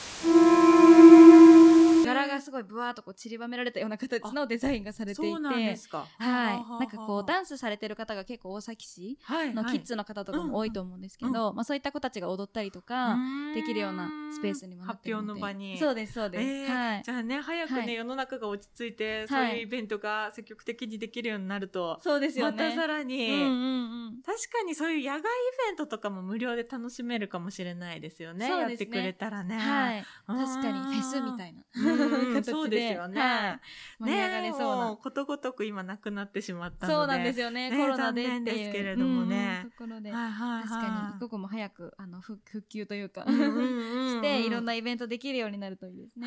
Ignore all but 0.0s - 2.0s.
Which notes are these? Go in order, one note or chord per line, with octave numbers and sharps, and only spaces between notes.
E4 F4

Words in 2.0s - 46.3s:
柄がすごいブワーっとこう散りばめられたような形のデザインがされていて、そうなんですか。はい。なんかこう、だダンスされてる方が結構大崎市はいのキッズの方とかも多いと思うんですけど、まあそういった子たちが踊ったりとか、できるようなスペースにもなって。発表の場に。そうです、そうです。えーはいじ。ゃあね、早くね、はい世の中が落ち着いて、そういうイベントが積極的にできるようになると、そうですよまね。たさらに、うんうんうん。確かにそういう野外イベントとかも無料で楽しめるかもしれないですよね。ねやってくれたらね。はい。確かにフェスみたいな。そうですよね。はい盛り上がれそうな。ことごとく今なくなってしまったので。そうなんですよね。ねコロナでってですけれどもねうんうんところで。はいはいはい。確かに、一刻も早く、あの、復復旧というか、うんうんうんうん して、いろんなイベントできるようになるといいですね。